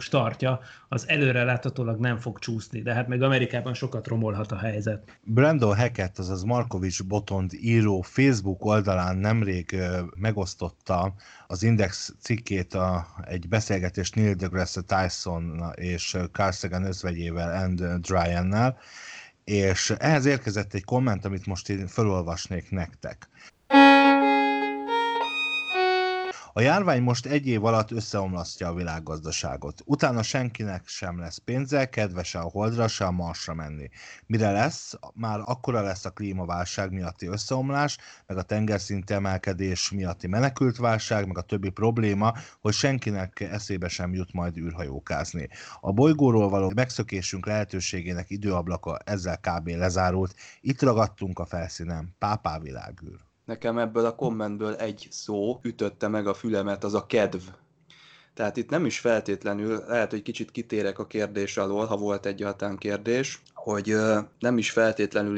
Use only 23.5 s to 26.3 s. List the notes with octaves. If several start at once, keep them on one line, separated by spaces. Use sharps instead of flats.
C#4 A#4
G#4
A#4
D#6
F#4